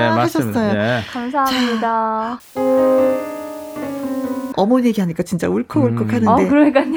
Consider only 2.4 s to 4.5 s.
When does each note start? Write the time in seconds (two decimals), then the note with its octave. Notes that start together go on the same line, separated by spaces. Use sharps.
2.56 C4 G#4
2.77 D#4
2.98 D4
3.76 D4
3.82 C#4
4.03 C4
4.24 B3